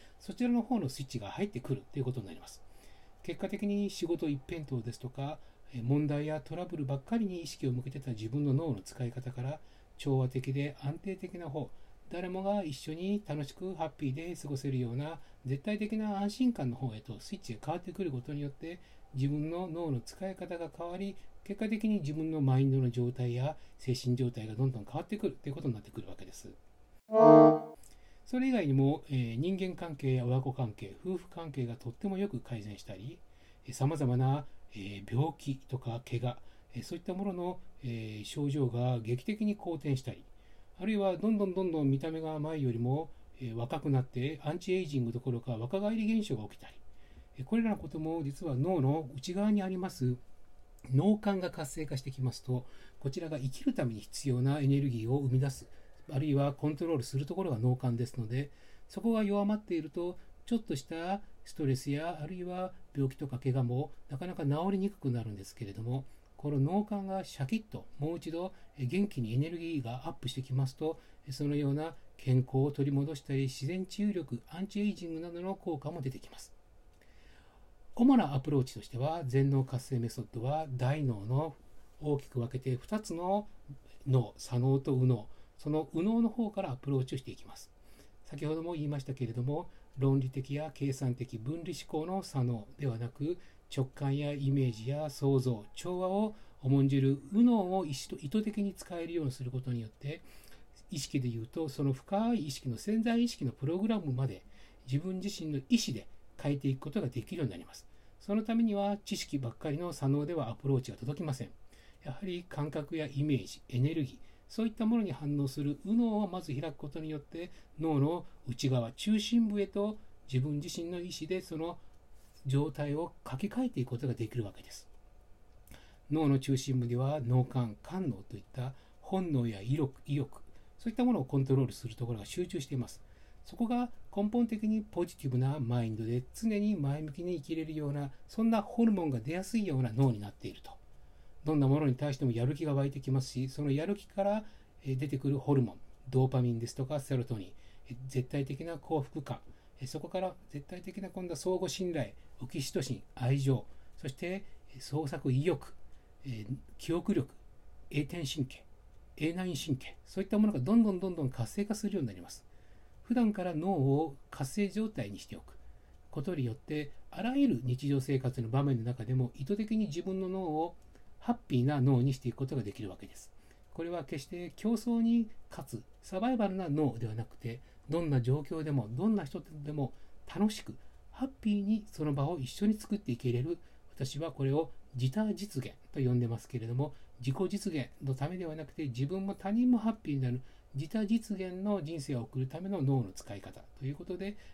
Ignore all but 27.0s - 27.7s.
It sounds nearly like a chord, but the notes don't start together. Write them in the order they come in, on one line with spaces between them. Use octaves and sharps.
A3 A#3 D#3